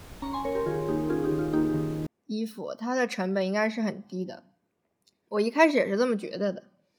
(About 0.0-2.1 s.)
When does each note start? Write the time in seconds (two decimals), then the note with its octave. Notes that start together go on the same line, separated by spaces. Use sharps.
0.22 C#4 A#5 C#6
0.33 G#5 C6
0.45 C#4 A#4 C#5
0.55 G4 A#4
0.66 D#3 F4 G#4
0.88 A#3 D#4 G4
1.10 C#4 F4 G#4
1.24 D#4 G4
1.32 D#3
1.39 F4
1.53 A#3 D#4 G4
1.74 D#3